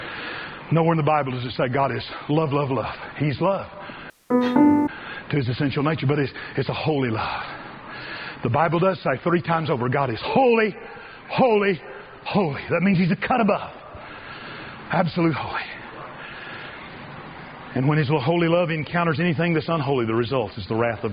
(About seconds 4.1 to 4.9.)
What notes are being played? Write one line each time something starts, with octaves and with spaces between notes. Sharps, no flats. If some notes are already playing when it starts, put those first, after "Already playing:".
B3
D4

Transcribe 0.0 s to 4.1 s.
nowhere in the Bible does it say God is love, love, love. He's love